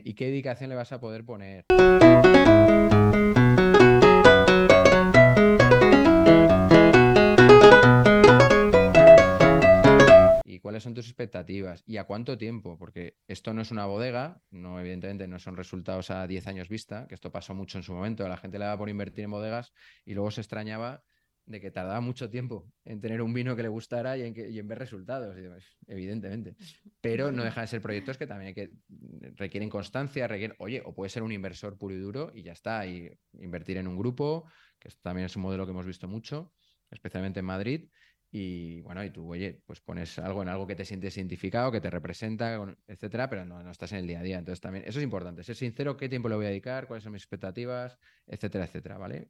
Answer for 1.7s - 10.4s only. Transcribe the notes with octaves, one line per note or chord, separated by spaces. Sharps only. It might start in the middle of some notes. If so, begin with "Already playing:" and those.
Already playing: F#4
F#3
B2 E4
F#3 F#4
C#4
G#2 E4
G#3
G#2
G#3
B2
F#3
G#4
B2 F#4
F#3 G#4
F#2 B4
F#3
F#2 C#5
C#5
F#3
B2 E5
G#3
B2 C#5
B4
G#3 F#4
C#4
F#2 E4
E3 G#3
F#2
E3 G#3
B2 F#4
G#3
B2 F#4
G#4
G#3 G#4
B4
B2
G#3
G#4
B2 B4
C#5
G#3 C#5
F#2 B4
C#3 E3 E5
E5
F#2 C#5
C#3 E3 C#5
F#2 E5
C#3 G#3
C#5
F#2 E5